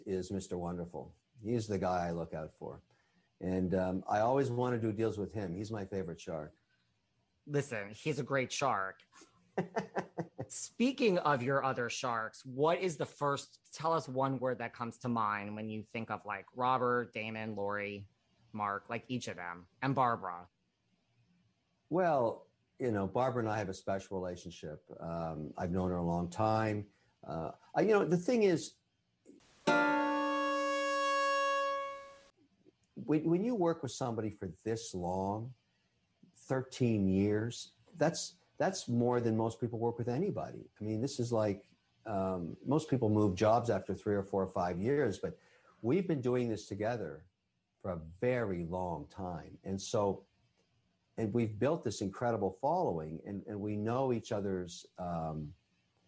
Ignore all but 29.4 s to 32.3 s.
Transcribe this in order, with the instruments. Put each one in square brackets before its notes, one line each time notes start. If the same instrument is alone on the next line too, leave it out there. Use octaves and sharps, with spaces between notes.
[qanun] D4 B4 F5 [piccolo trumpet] C#5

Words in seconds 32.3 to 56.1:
when, when you work with somebody for this long, 13 years, that's that's more than most people work with anybody. I mean, this is like um, most people move jobs after three or four or five years, but we've been doing this together for a very long time. And so, and we've built this incredible following and, and we know each other's um,